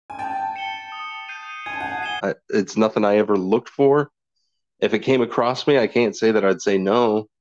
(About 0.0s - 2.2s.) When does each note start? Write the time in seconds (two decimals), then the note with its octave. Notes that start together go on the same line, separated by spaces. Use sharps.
0.10 G#5
0.19 G5 A5 A6
0.56 C#7 E7 G7
0.92 D#6
1.29 G6 C7 D#7
1.66 G#5 G#6
1.73 A5
1.80 F#5 G#5
2.03 C7 E7 G7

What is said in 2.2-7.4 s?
I, it's nothing I ever looked for. If it came across me, I can't say that I'd say no.